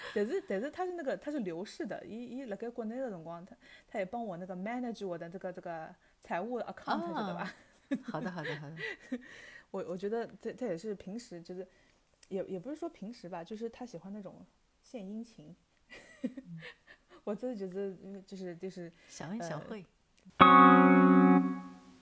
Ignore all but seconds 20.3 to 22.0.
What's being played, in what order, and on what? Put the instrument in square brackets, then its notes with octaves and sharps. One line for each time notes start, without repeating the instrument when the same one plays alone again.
[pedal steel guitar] F#3 C4 C#4 C#6 D#6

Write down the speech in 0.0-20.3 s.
但是但是他是那个他是流逝的，伊伊辣盖国内的辰光，他他也帮我那个 manage 我的这个这个财务 account，知道吧？好的好的好的，我我觉得这这也是平时就是，也也不是说平时吧，就是他喜欢那种献殷勤。我这就是就是就是小恩小惠。